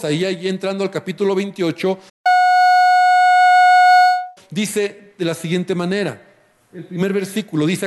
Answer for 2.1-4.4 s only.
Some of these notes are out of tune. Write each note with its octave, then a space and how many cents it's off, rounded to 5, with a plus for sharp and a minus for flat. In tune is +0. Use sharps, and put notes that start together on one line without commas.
F#5 -25